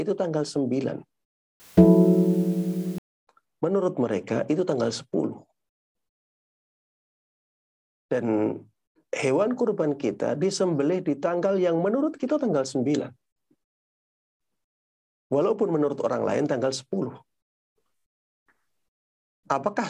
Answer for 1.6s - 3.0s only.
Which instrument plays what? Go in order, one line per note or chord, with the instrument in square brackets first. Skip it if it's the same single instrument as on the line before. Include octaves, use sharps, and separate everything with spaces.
[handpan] F3 F#3 E4 A4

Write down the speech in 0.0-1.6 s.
itu tanggal 9.